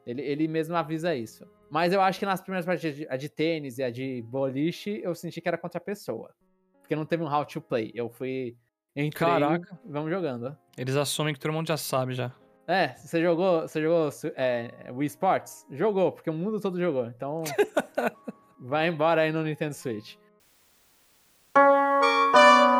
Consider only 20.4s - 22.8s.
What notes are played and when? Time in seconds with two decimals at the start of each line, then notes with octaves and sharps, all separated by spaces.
21.55 C#4
22.01 A#4 C#6 D6
22.34 B3 D5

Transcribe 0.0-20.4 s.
Ele, ele mesmo avisa isso. Mas eu acho que nas primeiras partidas, a de tênis e a de boliche, eu senti que era contra a pessoa. Porque não teve um how to play. Eu fui. Entrei, Caraca. Vamos jogando. Eles assumem que todo mundo já sabe já. É, você jogou, você jogou é, Wii Sports? Jogou, porque o mundo todo jogou. Então, vai embora aí no Nintendo Switch.